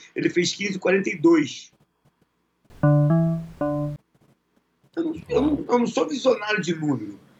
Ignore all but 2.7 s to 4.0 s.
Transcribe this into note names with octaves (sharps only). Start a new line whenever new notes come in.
D3
E3
D3